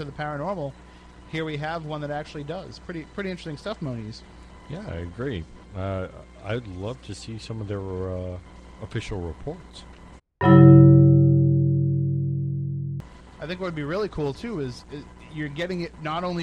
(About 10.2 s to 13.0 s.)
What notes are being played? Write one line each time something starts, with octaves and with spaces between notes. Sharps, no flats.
G2 C#3 F#3 E4